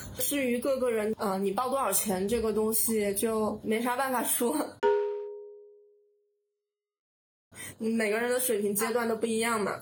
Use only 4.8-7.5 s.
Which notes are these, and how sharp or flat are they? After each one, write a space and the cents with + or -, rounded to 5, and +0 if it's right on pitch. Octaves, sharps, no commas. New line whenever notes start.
G#4 -10 B4 +0 A#5 +0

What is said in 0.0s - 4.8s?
至于各个人，呃，你报多少钱这个东西就没啥办法说，